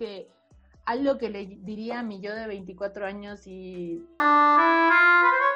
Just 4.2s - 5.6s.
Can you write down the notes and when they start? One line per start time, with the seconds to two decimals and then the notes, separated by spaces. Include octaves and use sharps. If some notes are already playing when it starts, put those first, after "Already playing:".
Already playing: D4
4.57 E4
4.90 F4
5.23 B4
5.32 C5
5.40 C#5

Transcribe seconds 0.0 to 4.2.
que algo que le diría a mi yo de 24 años y